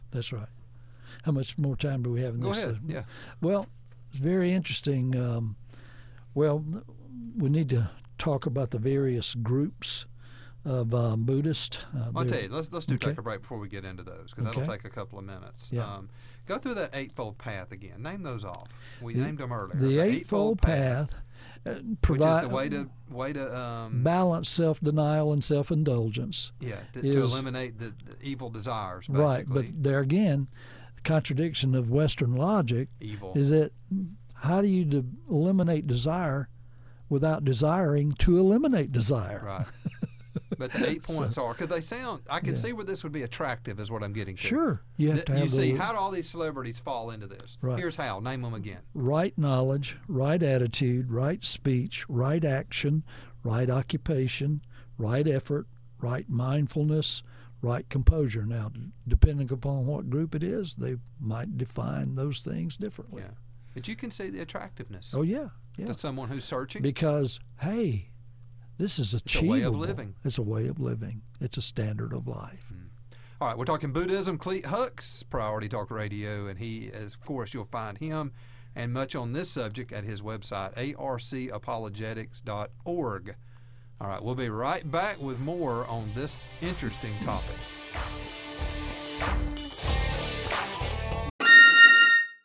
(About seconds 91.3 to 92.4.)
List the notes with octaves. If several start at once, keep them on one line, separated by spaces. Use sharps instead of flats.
F6 A#6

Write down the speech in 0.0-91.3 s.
That's right. How much more time do we have in Go this? ahead. uh, Yeah. Well, it's very interesting. Um, well, we need to talk about the various groups of um, Buddhist. Uh, I'll tell you. Let's let's do Okay. take a break before we get into those because that'll take a couple of minutes. Yeah. Um, go through that eightfold path again. Name those off. We The- named them earlier. The Eightfold Path, uh, which provide is the way to way to um, balance self-denial and self-indulgence. yeah to, to eliminate the, the evil desires. Right, but there again, the contradiction of Western logic evil. is that how do you de- eliminate desire without desiring to eliminate desire? Right. But the eight So- points are because they sound. I can Yeah. see where this would be attractive. Is what I'm getting to. Sure, you have Th- to have you see how do all these celebrities fall into this? Right. Here's how. Name them again. right knowledge, right attitude, right speech, right action, right occupation, right effort, right mindfulness, right composure. Now, depending upon what group it is, they might define those things differently. Yeah. But you can see the attractiveness Oh yeah, yeah. to someone who's searching. Because hey, this is a achievable. way of living. It's a way of living. It's a standard of life. Hmm. All right, we're talking Buddhism. Clete Hux, Priority Talk Radio, and he, is, of course, you'll find him and much on this subject at his website, arcapologetics.org. All right, we'll be right back with more on this interesting topic.